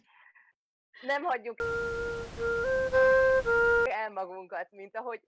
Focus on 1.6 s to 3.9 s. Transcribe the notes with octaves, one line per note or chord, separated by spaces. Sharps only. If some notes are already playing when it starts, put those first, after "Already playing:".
Already playing: A#4
A#4
C5
C5
A#4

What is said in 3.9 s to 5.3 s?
el magunkat, mint ahogy